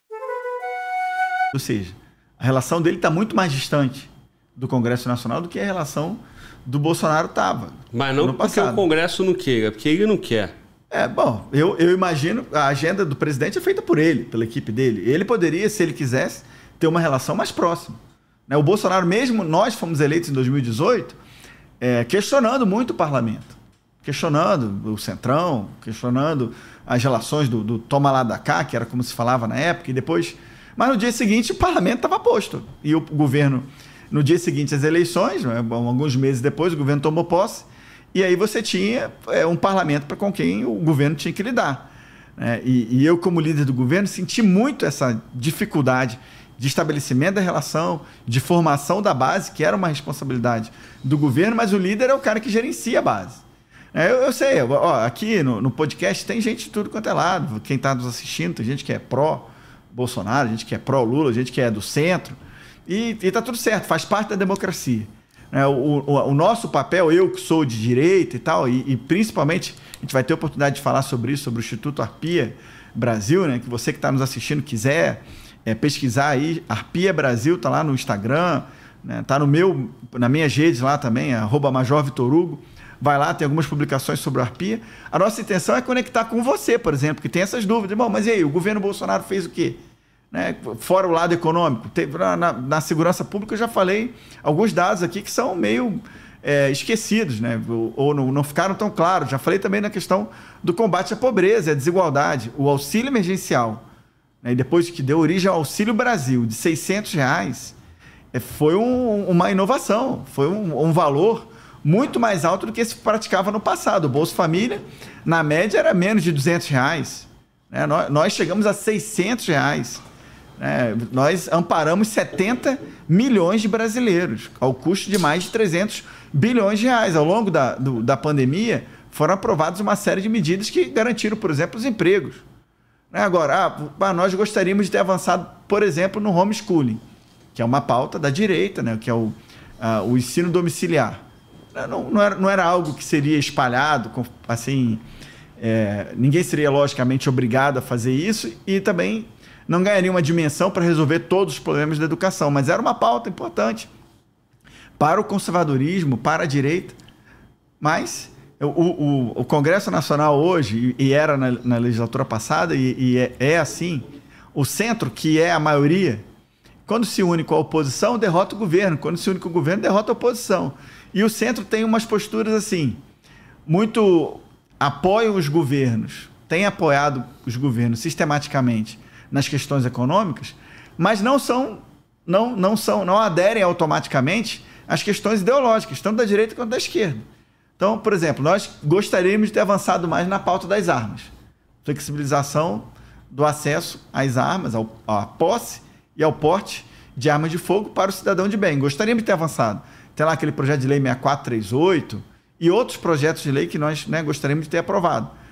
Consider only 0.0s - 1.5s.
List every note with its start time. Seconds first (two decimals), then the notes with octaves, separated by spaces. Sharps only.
0.11 A4
0.20 C5
0.27 B4
0.43 B4
0.61 F#5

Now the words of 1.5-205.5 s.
Ou seja, a relação dele está muito mais distante do Congresso Nacional do que a relação do Bolsonaro estava. Mas não porque o Congresso não queira, porque ele não quer. É, bom, eu, eu imagino a agenda do presidente é feita por ele, pela equipe dele. Ele poderia, se ele quisesse, ter uma relação mais próxima. Né? O Bolsonaro, mesmo nós fomos eleitos em 2018, é, questionando muito o parlamento. Questionando o Centrão, questionando as relações do, do toma lá da cá, que era como se falava na época, e depois. Mas no dia seguinte o parlamento estava posto. E o governo, no dia seguinte às eleições, né, alguns meses depois, o governo tomou posse e aí você tinha é, um parlamento para com quem o governo tinha que lidar. Né? E, e, eu, como líder do governo, senti muito essa dificuldade de estabelecimento da relação, de formação da base, que era uma responsabilidade do governo, mas o líder é o cara que gerencia a base. É, eu, eu, sei, ó, aqui no, no, podcast tem gente de tudo quanto é lado. Quem está nos assistindo, tem gente que é pró-Bolsonaro, gente que é pró-Lula, gente que é do centro. E, está tudo certo, faz parte da democracia. É, o, o, o, nosso papel, eu que sou de direita e tal, e, e, principalmente a gente vai ter oportunidade de falar sobre isso, sobre o Instituto Arpia Brasil, né? Que você que está nos assistindo quiser é, pesquisar aí, Arpia Brasil tá lá no Instagram, né, tá no meu, na minha redes lá também, arroba Major Vitor Hugo. Vai lá, tem algumas publicações sobre a Arpia. A nossa intenção é conectar com você, por exemplo, que tem essas dúvidas. Bom, mas e aí, o governo Bolsonaro fez o quê? Né? Fora o lado econômico. Na, na, segurança pública eu já falei alguns dados aqui que são meio é, esquecidos, né? ou, ou não, não, ficaram tão claros. Já falei também na questão do combate à pobreza, à desigualdade. O auxílio emergencial, né? depois que deu origem ao Auxílio Brasil, de 600 reais, é, foi um, uma inovação, foi um, um valor muito mais alto do que se praticava no passado. O Bolsa Família, na média, era menos de 200 reais. Né? Nós, nós chegamos a 600 reais. É, nós amparamos 70 milhões de brasileiros, ao custo de mais de 300 bilhões de reais. Ao longo da, do, da pandemia, foram aprovadas uma série de medidas que garantiram, por exemplo, os empregos. Né, agora, ah, nós gostaríamos de ter avançado, por exemplo, no homeschooling, que é uma pauta da direita, né, que é o, ah, o ensino domiciliar. Não, não, era, não era algo que seria espalhado, assim, é, ninguém seria logicamente obrigado a fazer isso e também não ganharia uma dimensão para resolver todos os problemas da educação, mas era uma pauta importante para o conservadorismo, para a direita. Mas o, o, o Congresso Nacional hoje, e era na, na legislatura passada, e, e é, é, assim, o centro, que é a maioria, quando se une com a oposição, derrota o governo. Quando se une com o governo, derrota a oposição. E o centro tem umas posturas assim, muito apoiam os governos, tem apoiado os governos sistematicamente nas questões econômicas, mas não são, não, não são, não aderem automaticamente às questões ideológicas, tanto da direita quanto da esquerda. Então, por exemplo, nós gostaríamos de ter avançado mais na pauta das armas, flexibilização do acesso às armas, ao, à posse e ao porte de armas de fogo para o cidadão de bem. Gostaríamos de ter avançado. Tem lá aquele projeto de lei 6438 e outros projetos de lei que nós né, gostaríamos de ter aprovado.